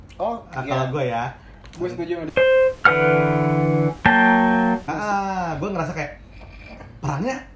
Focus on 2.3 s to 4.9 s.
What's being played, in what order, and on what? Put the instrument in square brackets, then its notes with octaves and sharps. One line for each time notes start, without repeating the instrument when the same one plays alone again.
[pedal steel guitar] C5
D3 E3 B4 F#5 F6
F#3 A#3 G5 A5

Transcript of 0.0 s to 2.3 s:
oh Ah, iya. Kalau gua ya. Gue setuju sama.